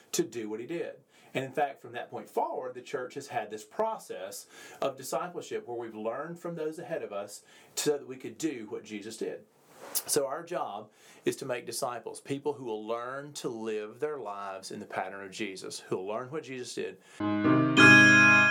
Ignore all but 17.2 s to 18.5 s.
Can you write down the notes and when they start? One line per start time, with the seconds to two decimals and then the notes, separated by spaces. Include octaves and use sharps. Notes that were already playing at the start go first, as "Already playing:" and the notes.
Already playing: G#2
17.44 C3 D#3
17.77 G#2 C3 F6 G#6 D#7 G7